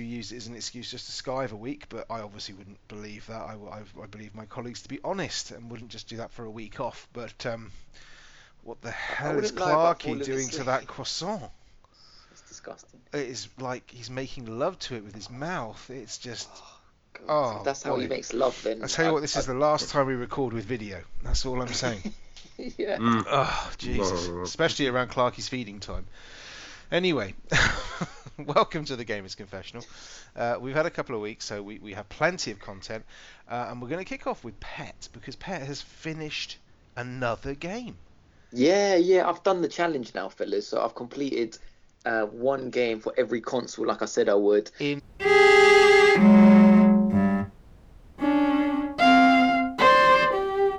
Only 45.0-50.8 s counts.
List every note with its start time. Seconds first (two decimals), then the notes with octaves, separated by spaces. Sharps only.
45.24 G4 G#4
46.18 F#3 G#3
47.11 G2
48.20 C#4 D4
48.99 C4 F5
49.79 C5 D5
50.34 G4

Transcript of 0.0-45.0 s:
used it as an excuse just to skive a week, but I obviously wouldn't believe that. I, I, I believe my colleagues to be honest and wouldn't just do that for a week off. But um, what the hell is wouldn't lie about Clarky doing to that croissant? It's disgusting. It is like he's making love to it with his mouth. It's just. God, Oh, that's how he makes love. Then I tell you what, this is the last time we record with video. That's all I'm saying. Yeah. Mm. oh, Jesus. Especially around Clarky's feeding time. Anyway, welcome to the Gamers Confessional. Uh, we've had a couple of weeks, so we, we have plenty of content. Uh, and we're going to kick off with Pet, because Pet has finished another game. Yeah, yeah. I've done the challenge now, fellas. So I've completed uh, one game for every console, like I said I would. In